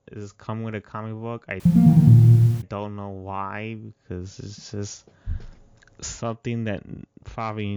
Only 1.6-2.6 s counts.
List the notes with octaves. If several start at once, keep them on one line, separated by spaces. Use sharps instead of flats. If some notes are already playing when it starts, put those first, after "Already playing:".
F3
A#3
D#3
D#3
A#2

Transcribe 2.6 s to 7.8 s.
don't know why because it's just something that probably